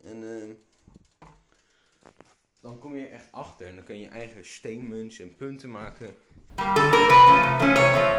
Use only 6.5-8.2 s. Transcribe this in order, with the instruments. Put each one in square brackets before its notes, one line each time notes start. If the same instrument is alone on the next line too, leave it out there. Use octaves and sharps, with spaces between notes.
[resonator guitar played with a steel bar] G3 A#3
D3 A4
G3 A#3 A#4
C3 B4
F3 A3 C#4
C3
F3 A3 C#4
C3 C#5
F3 A3 C4